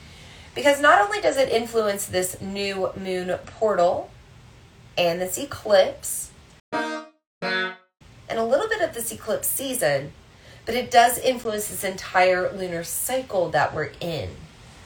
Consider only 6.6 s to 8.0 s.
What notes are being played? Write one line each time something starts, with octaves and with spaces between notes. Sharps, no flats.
A#3 D#4
F#3 A#3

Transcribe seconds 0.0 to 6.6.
Because not only does it influence this new moon portal, and this eclipse